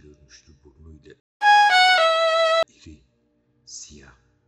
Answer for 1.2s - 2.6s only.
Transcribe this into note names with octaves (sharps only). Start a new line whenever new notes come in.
G#5
F#5
E5